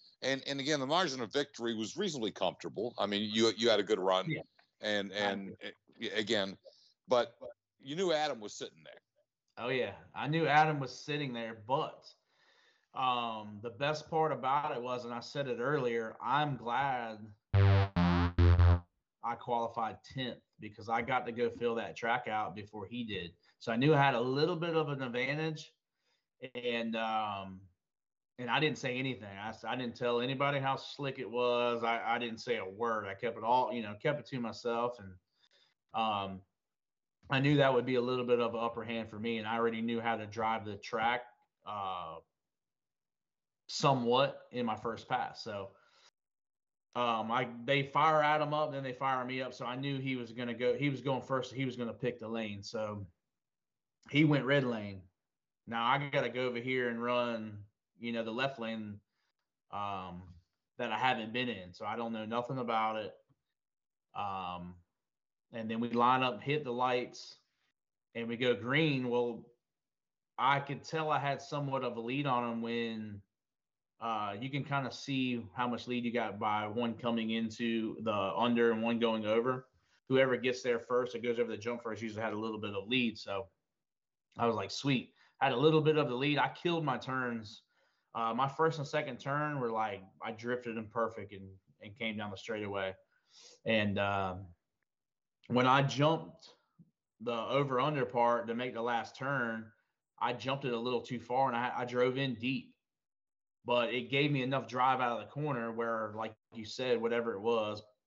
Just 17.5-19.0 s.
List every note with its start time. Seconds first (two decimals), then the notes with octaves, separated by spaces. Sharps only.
17.54 G2
17.96 F2
18.38 F2
18.58 F2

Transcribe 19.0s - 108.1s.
I qualified 10th because I got to go fill that track out before he did. So I knew I had a little bit of an advantage, and um, and I didn't say anything. I, I didn't tell anybody how slick it was. I, I didn't say a word. I kept it all, you know, kept it to myself, and um, I knew that would be a little bit of an upper hand for me, and I already knew how to drive the track uh, somewhat in my first pass. So um, I they fire Adam up, then they fire me up. So I knew he was to go. He was going first. He was to pick the lane. So he went red lane. Now I got to go over here and run, you know, the left lane um, that I haven't been in. So I don't know nothing about it. Um, and then we line up, hit the lights, and we go green. Well, I could tell I had somewhat of a lead on him when uh, you can kind of see how much lead you got by one coming into the under and one going over. Whoever gets there first or goes over the jump first usually had a little bit of lead. So I was like, sweet. Had a little bit of the lead. I killed my turns. Uh, my first and second turn were like I drifted them perfect and and came down the straightaway. And um, when I jumped the over under part to make the last turn, I jumped it a little too far and I, I drove in deep. But it gave me enough drive out of the corner where, like you said, whatever it was,